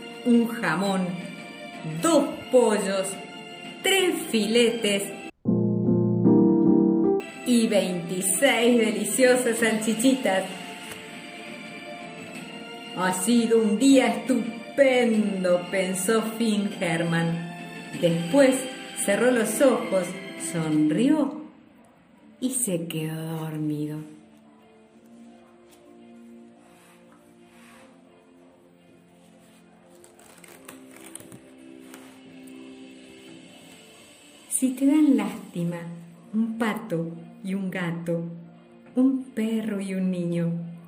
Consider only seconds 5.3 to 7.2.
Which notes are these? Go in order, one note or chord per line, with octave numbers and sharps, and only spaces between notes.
A#2 F3 G#3
A#2 F3 G#3
E3 G3 A#3 D4 G4
E3 G3 A#3 D4 G4
G4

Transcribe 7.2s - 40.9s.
y 26 deliciosas salchichitas. Ha sido un día estupendo, pensó Finn Herman. Después cerró los ojos, sonrió y se quedó dormido. Si te dan lástima un pato y un gato, un perro y un niño,